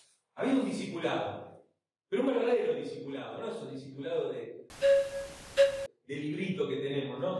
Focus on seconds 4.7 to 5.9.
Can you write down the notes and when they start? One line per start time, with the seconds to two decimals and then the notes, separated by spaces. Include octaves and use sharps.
4.82 C#5
5.57 C#5